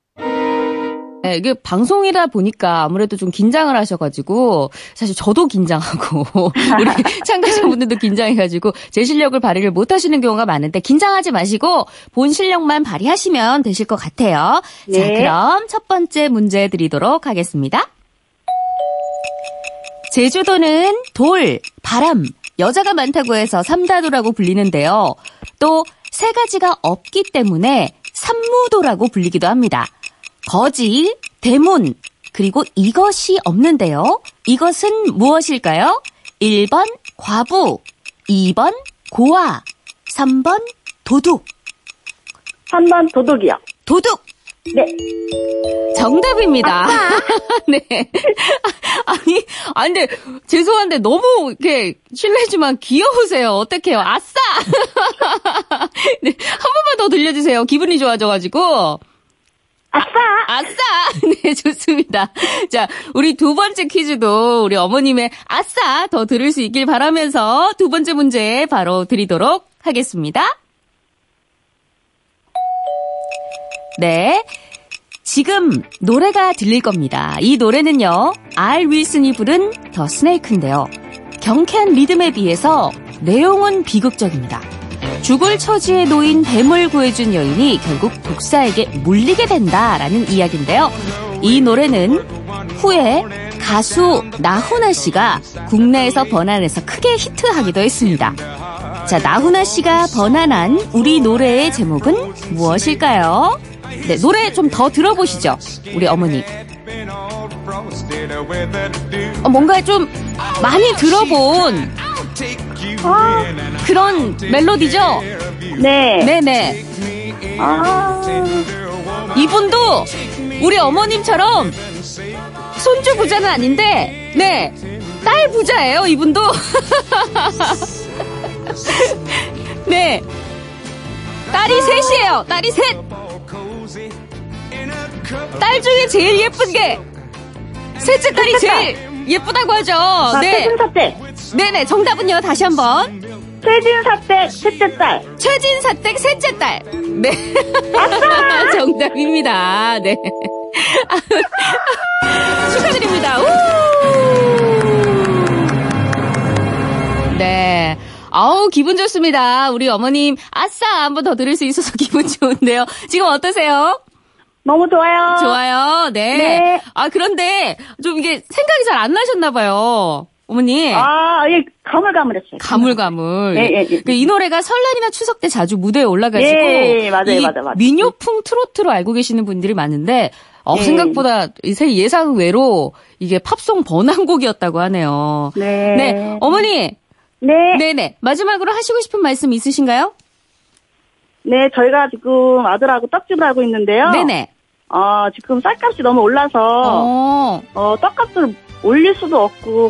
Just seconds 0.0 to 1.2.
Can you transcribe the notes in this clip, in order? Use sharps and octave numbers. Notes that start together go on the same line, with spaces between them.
C4 D#4 A#4 B4